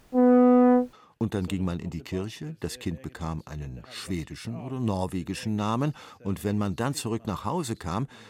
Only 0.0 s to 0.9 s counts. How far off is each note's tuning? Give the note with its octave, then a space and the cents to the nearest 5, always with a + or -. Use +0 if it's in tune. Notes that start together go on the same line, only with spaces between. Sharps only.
B3 +10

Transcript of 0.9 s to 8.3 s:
Und dann ging man in die Kirche, das Kind bekam einen schwedischen oder norwegischen Namen, und wenn man dann zurück nach Hause kam,